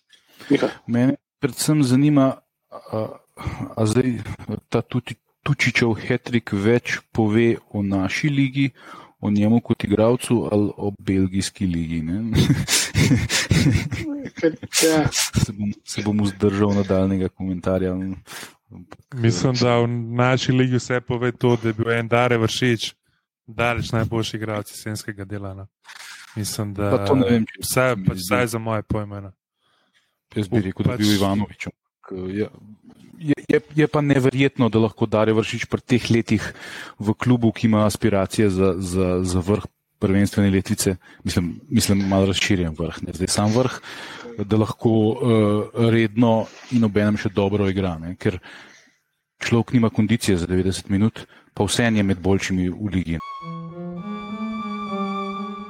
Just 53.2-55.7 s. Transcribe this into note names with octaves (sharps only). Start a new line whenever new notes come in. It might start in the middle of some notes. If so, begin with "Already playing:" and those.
Already playing: C#6
E3
F3
G#3 D6
A3
G#3
G3
G#3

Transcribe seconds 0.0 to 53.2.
Miha, Mene predvsem zanima, a, a zdaj ta tuti, Tučičev hetrik več pove o naši ligi, o njemu kot igravcu ali o belgijski ligi. ne? ja, se, bom, se bom vzdržal nadaljnega komentarja. Mislim, da v naši ligi vse pove to, da je bil en Dare vršič, daleč najboljši igralec jesenskega dela. No. Mislim, da Pa to ne vem, če vsaj, se mi pač zdi. vsaj za moje pojme. No. Jaz bi rekel, da je Pač- bil Ivanovič. ampak, Je, je, je, pa neverjetno, da lahko Dare vršič pri teh letih v klubu, ki ima aspiracije za, za, za vrh prvenstvene letvice, mislim, mislim malo razširjen vrh, ne zdaj sam vrh, da lahko uh, redno in obenem še dobro igra. Ne? Ker človek nima kondicije za 90 minut, pa vse je med boljšimi v ligi.